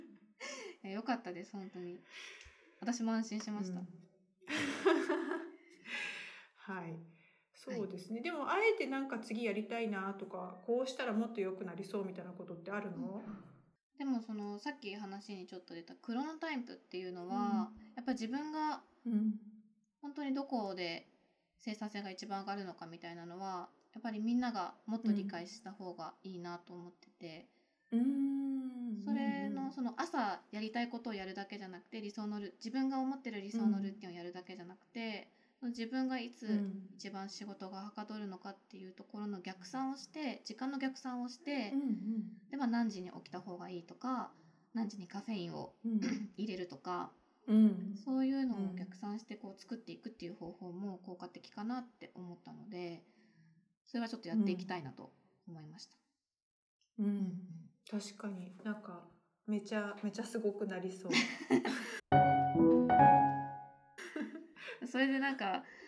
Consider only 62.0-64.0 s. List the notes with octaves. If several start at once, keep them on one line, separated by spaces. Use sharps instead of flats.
C#3 F#5
E3 B3
F#5
C#3 G#5